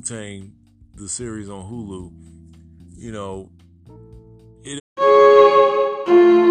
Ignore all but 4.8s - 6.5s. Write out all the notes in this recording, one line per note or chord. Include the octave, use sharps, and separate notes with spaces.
G#4 C#5
A3 F4